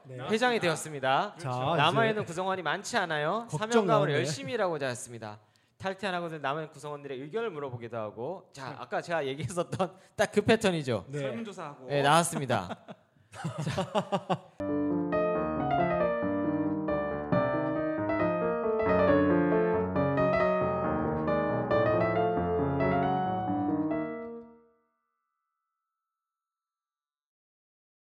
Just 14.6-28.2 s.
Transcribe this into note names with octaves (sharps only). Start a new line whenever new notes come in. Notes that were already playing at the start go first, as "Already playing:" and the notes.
Already playing: G2 D5
D3
F3
A3 D#5
D#2
C#3 F#5
F5
F3 E5
D#5
A#3 D5
G2
D#3
G3
D2 D5
D2
C3 D5
D#3
D#4
G#2
E5
F3 D#5
A#3
A3
E5
F#2 D#5
D5
D3 C#5
F3
A3
F#2
C#3 D5
F#3 D#5
E5
F#3 D#5
F1
D#2
D#3
G#3 D5
B1
A2 D5
D#5
F3
E5
A3 F5
F2
C#3
F#3 E5
F5
G#3 F#5
A1
G2
D#3
A#3 E5